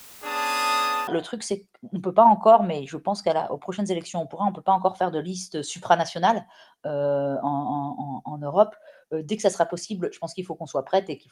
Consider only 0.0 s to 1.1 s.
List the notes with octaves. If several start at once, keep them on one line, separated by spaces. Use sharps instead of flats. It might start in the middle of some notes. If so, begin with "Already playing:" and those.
B3 C#4 D4 G#4 A5 D#6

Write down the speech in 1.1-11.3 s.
le truc, c'est qu'on ne peut pas encore, mais je pense qu'aux prochaines élections, on pourra, on ne peut pas encore faire de liste supranationale euh, en, Europe. Euh, dès que ça sera possible, je pense qu'il faut qu'on soit prête et qu'il